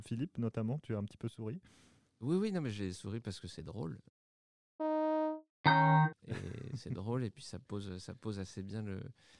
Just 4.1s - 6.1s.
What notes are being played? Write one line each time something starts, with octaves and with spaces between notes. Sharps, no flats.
D#4
D#3 C#4 A#5 G6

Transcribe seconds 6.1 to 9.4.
Et c'est drôle, et puis ça pose, ça pose assez bien le